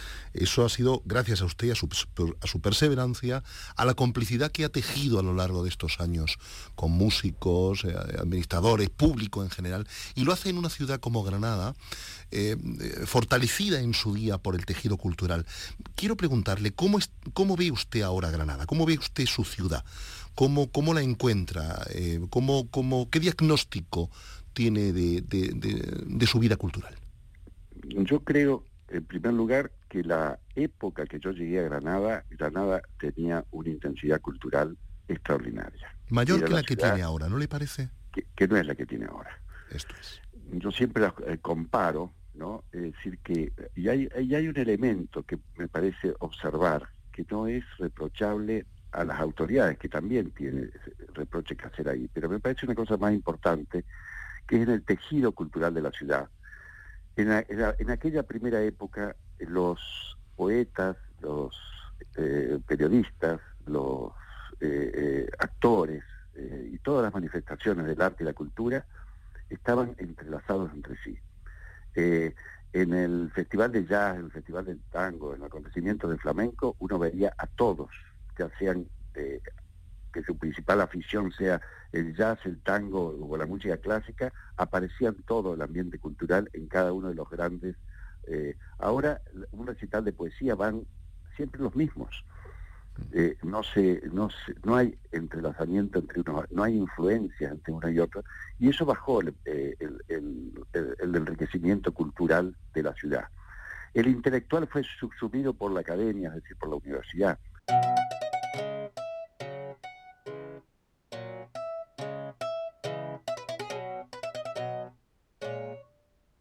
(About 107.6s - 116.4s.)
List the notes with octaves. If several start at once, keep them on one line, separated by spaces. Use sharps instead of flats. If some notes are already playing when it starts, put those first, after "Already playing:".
B2 F#3 F#5
E5
F#5
E5
D#5
F#5
F#5
C#3 E3 G#3
E5
C#3 F#3
F#5
C#3 E3 G#3
A#2 F#3
E5
C#3 G#3
E5
C#3 E3 G#3
E5
B4
E4
G#4
B2 F#3
B4
E5
D#5
E5
B2 F#3 D#5
A#2 G#3 C#5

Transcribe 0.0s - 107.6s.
Eso ha sido gracias a usted, a su, a su perseverancia, a la complicidad que ha tejido a lo largo de estos años con músicos, eh, administradores, público en general, y lo hace en una ciudad como Granada, eh, eh, fortalecida en su día por el tejido cultural. Quiero preguntarle, ¿cómo, cómo ve usted ahora Granada? ¿Cómo ve usted su ciudad? ¿Cómo, cómo la encuentra? ¿cómo, cómo, ¿Qué diagnóstico tiene de, de su vida cultural? Yo creo en primer lugar, que la época que yo llegué a Granada, Granada tenía una intensidad cultural extraordinaria. Mayor que la, que tiene ahora, ¿no le parece? Que, no es la que tiene ahora. Esto es. Yo siempre eh, comparo, ¿no? Es decir, que y hay, y hay un elemento que me parece observar, que no es reprochable a las autoridades, que también tiene reproche que hacer ahí, pero me parece una cosa más importante, que es en el tejido cultural de la ciudad. En, aquella primera época, los poetas, los eh, periodistas, los eh, eh, actores y todas las manifestaciones del arte y la cultura estaban entrelazados entre sí. en el Festival de Jazz, en el Festival del Tango, en el acontecimiento del flamenco, uno vería a todos ya sean eh, que su principal afición sea el jazz, el tango o la música clásica, aparecían todo el ambiente cultural en cada uno de los grandes. Eh, ahora, un recital de poesía van siempre los mismos. Eh, no, se, no, no hay entrelazamiento entre uno, no hay influencia entre uno y otro, y eso bajó el, el enriquecimiento cultural de la ciudad. El intelectual fue subsumido por la academia, es decir, por la universidad